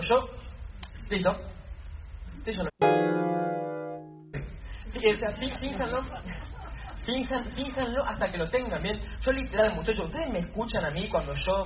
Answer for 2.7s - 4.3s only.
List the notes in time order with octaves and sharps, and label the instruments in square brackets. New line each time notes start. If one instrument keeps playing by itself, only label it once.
[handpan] D#3 F#4 [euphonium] F3 [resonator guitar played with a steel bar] G#4 [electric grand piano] B4 D5 F5